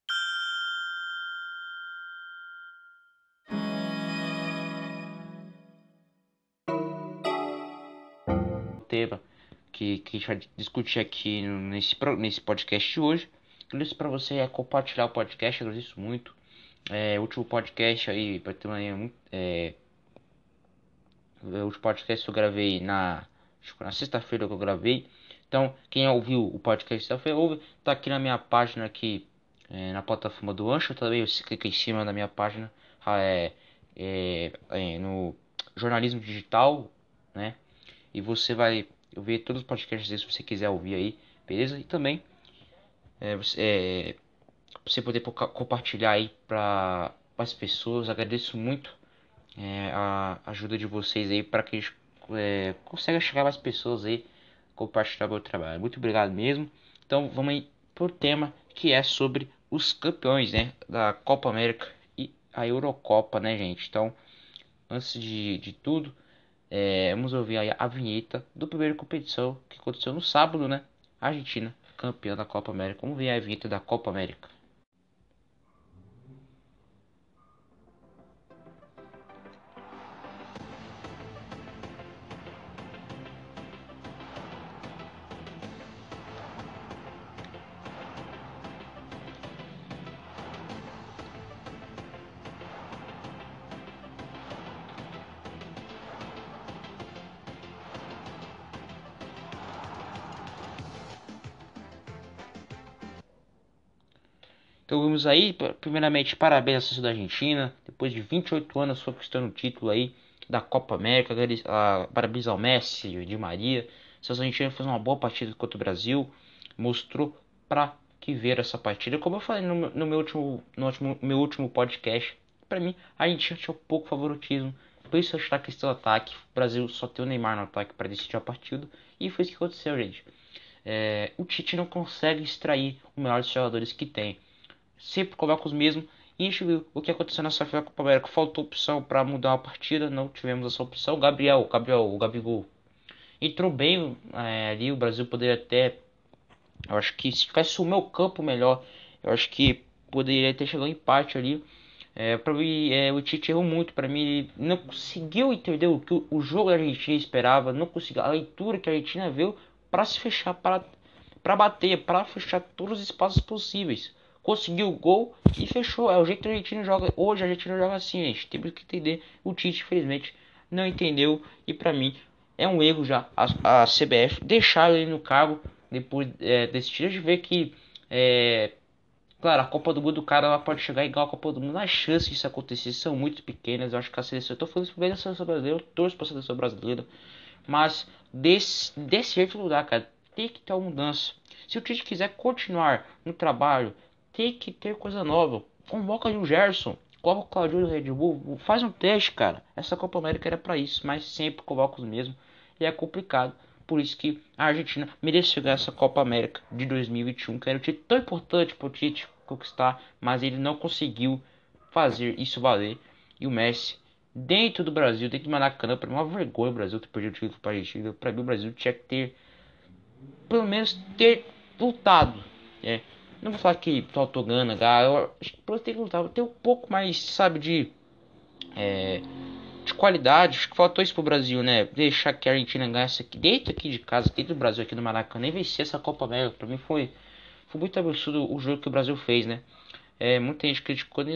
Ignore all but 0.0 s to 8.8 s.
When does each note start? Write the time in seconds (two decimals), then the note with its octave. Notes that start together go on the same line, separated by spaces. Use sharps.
0.09 F6 G6 G7
3.50 E3 F#3 G#3 C#4 D#5 D#7
6.68 D#3 F#3 E4
7.24 D4 F#4 G#4 E5 D#6
8.27 C2 F2 A2 F3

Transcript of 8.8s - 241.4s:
tema que, que a gente vai discutir aqui nesse, nesse podcast de hoje, agradeço para você é compartilhar o podcast, agradeço muito. É, último podcast aí, para ter uma é, o último podcast que eu gravei na, na sexta-feira que eu gravei então, quem ouviu o podcast sexta-feira, ouve, tá aqui na minha página aqui, é, na plataforma do Ancho, também você clica em cima da minha página, ah, é, é, é, no jornalismo digital, né? E você vai ver todos os podcasts se você quiser ouvir aí, beleza? E também é, você, é, você poder compartilhar aí para as pessoas. Agradeço muito a ajuda de vocês aí para que a gente consiga chegar mais pessoas aí compartilhar meu trabalho. Muito obrigado mesmo. Então vamos aí pro tema que é sobre os campeões, né, da Copa América e a Eurocopa, né, gente. Então, antes de, de tudo, é, vamos ouvir aí a vinheta do primeiro competição que aconteceu no sábado, né? Argentina, campeã da Copa América. Vamos ver a vinheta da Copa América. Então vamos aí, primeiramente, parabéns à seleção da Argentina, depois de 28 anos conquistando o título aí da Copa América, parabéns ao Messi, de Maria. A seleção argentina fez uma boa partida contra o Brasil, mostrou para que ver essa partida. Como eu falei no, no meu, último, no último, meu último podcast, para mim a Argentina tinha pouco favoritismo, por isso eu que esse ataque, o Brasil só tem o Neymar no ataque para decidir a partida, e foi isso que aconteceu, gente. É, o Tite não consegue extrair o melhor dos jogadores que tem sempre coloca os mesmos. E o que aconteceu nessa final da Copa América. Faltou opção para mudar a partida, não tivemos essa opção. Gabriel, Gabriel, o Gabigol entrou bem é, ali. O Brasil poderia até, eu acho que se tivesse o meu campo melhor, eu acho que poderia ter chegado um empate ali. É, para mim, é, o Tite errou muito. Para mim, ele não conseguiu entender o que o jogo da Argentina esperava, não conseguiu a leitura que a Argentina viu para se fechar, para bater, para fechar todos os espaços possíveis conseguiu o gol e fechou. É o jeito que a Argentina joga. Hoje a Argentina joga assim, gente. Temos que entender. O Tite, infelizmente, não entendeu. E para mim é um erro já a, a CBF deixar ele no cargo depois é, desse tiro. de ver que, é, claro, a Copa do Mundo do cara ela pode chegar igual a Copa do Mundo. As chances disso acontecer são muito pequenas. Eu acho que a seleção. Eu tô falando isso bem da seleção brasileira. Eu torço pra seleção brasileira. Mas desse, desse jeito não dá, cara. Tem que ter uma mudança. Se o Tite quiser continuar no trabalho, tem que ter coisa nova. Convoca o Gerson. Coloca o Claudio Red Bull. Faz um teste, cara. Essa Copa América era para isso, mas sempre coloca os mesmos. E é complicado. Por isso que a Argentina mereceu ganhar essa Copa América de 2021, que era um título tão importante para o Tite conquistar, mas ele não conseguiu fazer isso valer. E o Messi, dentro do Brasil, dentro do Maracanã, para mim é uma vergonha o Brasil ter perdido o título para Argentina. Para mim, o Brasil tinha que ter, pelo menos, ter lutado. É, não vou falar que faltou gana, eu acho que tem que lutar, ter um pouco mais, sabe, de. É, de qualidade. Acho que faltou isso pro Brasil, né? Deixar que a Argentina ganhasse aqui dentro aqui de casa, dentro do Brasil, aqui no Maracanã, e vencer essa Copa América. Pra mim foi, foi muito absurdo o jogo que o Brasil fez, né? É, muita gente criticou,